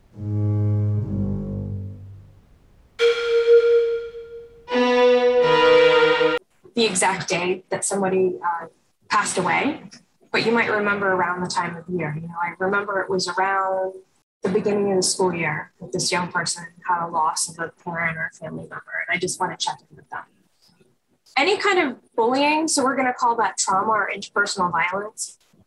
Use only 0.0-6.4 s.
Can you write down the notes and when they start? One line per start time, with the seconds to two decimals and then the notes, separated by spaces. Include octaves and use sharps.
0.13 G#2
1.03 G1
3.00 A#4
4.68 B3 B4
5.42 D#3 A#4 B4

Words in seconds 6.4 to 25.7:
the exact day that somebody uh, passed away, but you might remember around the time of year. You know, I remember it was around the beginning of the school year that this young person had a loss of a parent or a family member, and I just want to check in with them. Any kind of bullying, so we're going to call that trauma or interpersonal violence.